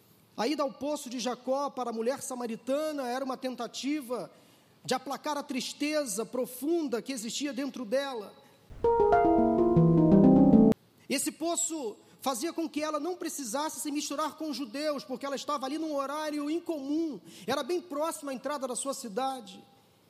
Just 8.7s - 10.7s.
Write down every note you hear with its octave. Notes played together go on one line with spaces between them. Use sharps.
A#4
G#4
F5
E4
A#3
F4
E3
D#4
G3
C4
C#4
A3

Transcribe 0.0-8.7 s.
A ida ao poço de Jacó para a mulher samaritana era uma tentativa de aplacar a tristeza profunda que existia dentro dela.